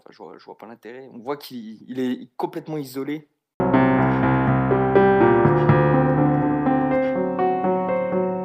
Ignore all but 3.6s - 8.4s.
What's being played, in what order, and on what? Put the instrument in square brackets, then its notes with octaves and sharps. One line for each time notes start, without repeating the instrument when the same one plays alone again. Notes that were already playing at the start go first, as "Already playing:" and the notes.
Already playing: [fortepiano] C2 C3 F#3
C3
C2
C2
C2
G3
G3
A#2
D2
D2
C4
D3
D3
C4
C5
F#3
F#4
F#3
C5
F#3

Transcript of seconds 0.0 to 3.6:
Enfin, je vois, vois pas l'intérêt. On voit qu'il est complètement isolé